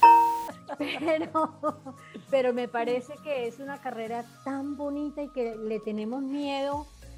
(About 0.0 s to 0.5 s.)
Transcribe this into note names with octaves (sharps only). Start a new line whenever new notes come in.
E4 A#4 C#5 A#5